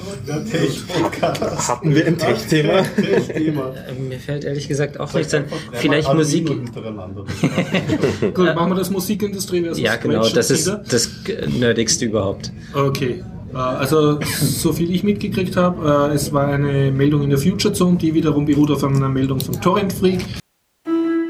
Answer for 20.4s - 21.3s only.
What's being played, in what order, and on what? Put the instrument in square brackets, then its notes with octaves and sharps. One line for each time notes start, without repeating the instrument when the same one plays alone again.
[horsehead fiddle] E4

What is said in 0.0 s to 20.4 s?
Der Tech-Podcast. Hatten wir ein Tech-Thema? Tech-Thema. Mir fällt ehrlich gesagt auch nichts an. Vielleicht Musik. Gut, machen wir das Musikindustrie versus Ja, genau, das ist das Nerdigste überhaupt. Okay. Äh, Also, so viel ich mitgekriegt habe, äh, es war eine Meldung in der Future Zone, die wiederum beruht auf einer Meldung von Torrent Freak